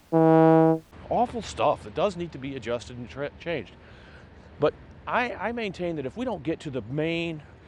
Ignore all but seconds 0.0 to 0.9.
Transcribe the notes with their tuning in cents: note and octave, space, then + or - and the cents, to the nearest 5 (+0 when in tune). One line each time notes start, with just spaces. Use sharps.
E3 -40